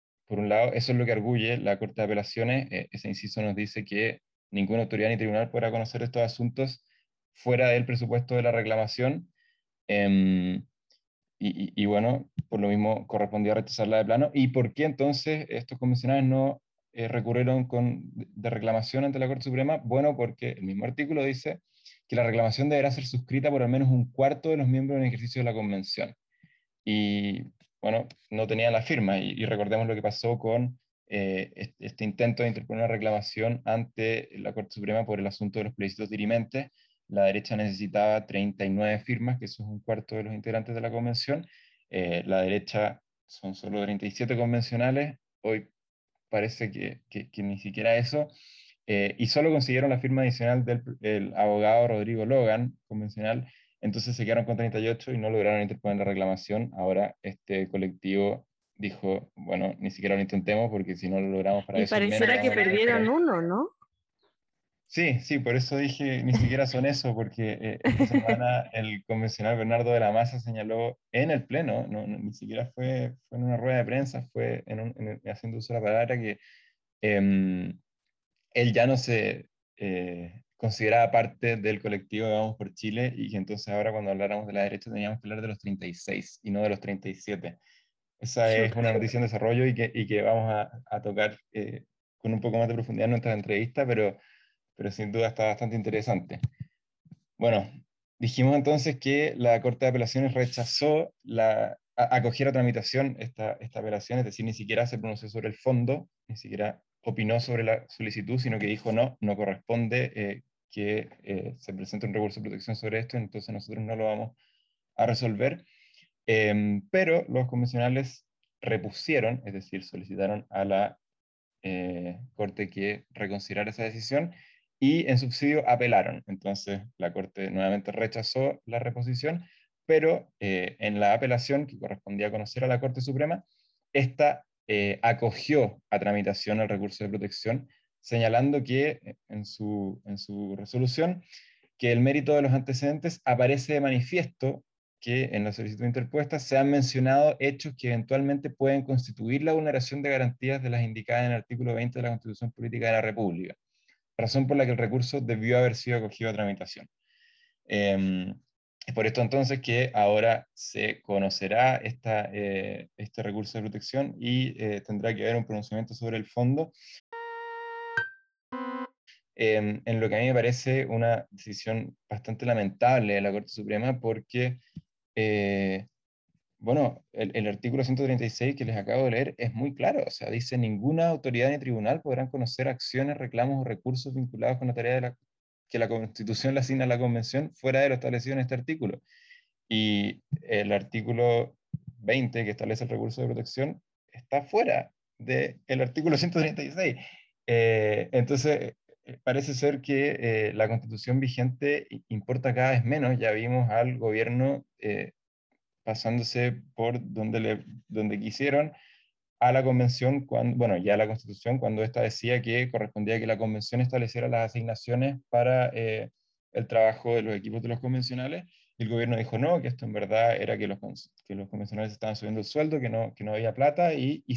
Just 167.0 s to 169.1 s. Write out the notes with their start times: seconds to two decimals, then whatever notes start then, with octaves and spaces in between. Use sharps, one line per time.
167.13 A#4
167.97 G6
168.52 B3 C4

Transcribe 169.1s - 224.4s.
em, en lo que a mí me parece una decisión bastante lamentable de la Corte Suprema porque, eh, bueno, el, el, artículo 136 que les acabo de leer es muy claro, o sea, dice ninguna autoridad ni tribunal podrán conocer acciones, reclamos o recursos vinculados con la tarea de la, que la Constitución le asigna a la Convención fuera de lo establecido en este artículo. Y el artículo 20 que establece el recurso de protección está fuera del artículo 136. Eh, entonces, eh, parece ser que eh, la constitución vigente importa cada vez menos. Ya vimos al gobierno pasándose por donde, le, donde quisieron a la convención, cuando, bueno, ya la constitución, cuando esta decía que correspondía que la convención estableciera las asignaciones para el trabajo de los equipos de los convencionales el gobierno dijo no, que esto en verdad era que los, que los convencionales estaban subiendo el sueldo, que no, que no había plata, y, y